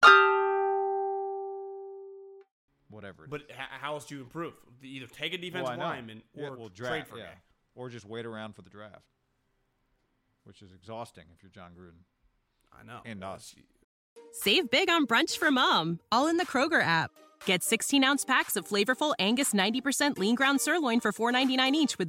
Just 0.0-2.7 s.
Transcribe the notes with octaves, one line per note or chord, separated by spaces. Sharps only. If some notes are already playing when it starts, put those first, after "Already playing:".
G4 A5 D#6 F6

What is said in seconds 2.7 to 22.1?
Whatever. it But is. h- how else do you improve? Either take a Well, defensive I know. lineman or Yeah, well, trade draft, for a yeah. guy. or just wait around for the draft, which is exhausting if you're Jon Gruden. I know. And us. Save big on brunch for mom, all in the Kroger app. Get 16 ounce packs of flavorful Angus 90% lean ground sirloin for $4.99 each with